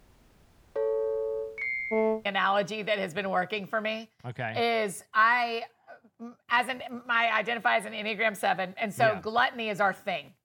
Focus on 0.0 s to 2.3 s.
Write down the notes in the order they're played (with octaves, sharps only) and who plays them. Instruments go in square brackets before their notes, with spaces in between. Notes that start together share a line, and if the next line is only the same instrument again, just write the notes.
[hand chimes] A4 C#5
C7 C#7
[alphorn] A3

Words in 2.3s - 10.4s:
analogy that has been working for me. Okay. Is I, as an, I identify as an Enneagram 7, and so Yeah. gluttony is our thing.